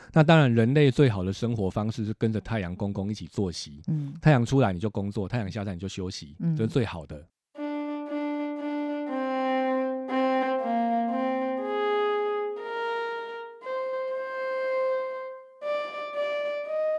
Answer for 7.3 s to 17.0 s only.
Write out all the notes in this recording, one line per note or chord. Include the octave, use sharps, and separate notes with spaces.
D4
D4
D4
C4
C4
A#3
C4
G#4
A#4
C5
C5
D5
D5
D#5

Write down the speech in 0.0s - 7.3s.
那当然，人类最好的生活方式是跟着太阳公公一起作息。嗯太阳出来你就工作，太阳下山你就休息，嗯这是最好的。